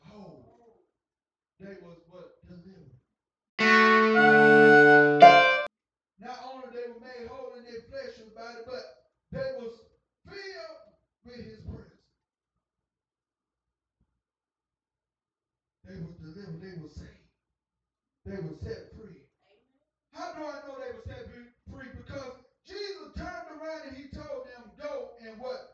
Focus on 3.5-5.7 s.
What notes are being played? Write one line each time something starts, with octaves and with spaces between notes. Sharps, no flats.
A3 F#4
D3 F#5
C5 D5 F5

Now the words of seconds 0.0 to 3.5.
Whole. They was what? Delivered.